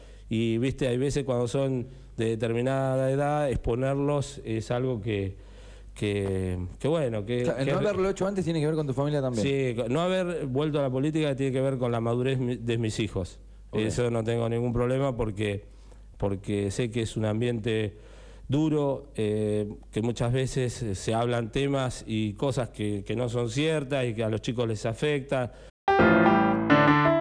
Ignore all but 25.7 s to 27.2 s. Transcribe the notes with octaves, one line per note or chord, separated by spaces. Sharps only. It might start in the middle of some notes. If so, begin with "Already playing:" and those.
G4
A1 A2 E3 F3 F4
G3 G4
D3 D4
D3 D4
E4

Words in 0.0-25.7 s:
y viste, hay veces cuando son de determinada edad, exponerlos es algo que, que, bueno, que... el no haberlo hecho antes tiene que ver con tu familia también. Sí, no haber vuelto a la política tiene que ver con la madurez de mis hijos. Eso no tengo ningún problema porque, porque sé que es un ambiente duro, eh, que muchas veces se hablan temas y cosas que, que, no son ciertas y que a los chicos les afecta.